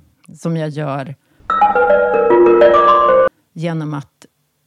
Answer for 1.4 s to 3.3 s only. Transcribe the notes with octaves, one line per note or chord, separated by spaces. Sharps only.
E6
G#5
B4
D5
A#4
F4
A#4
D5
D6
C6
C5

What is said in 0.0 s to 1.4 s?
som jag gör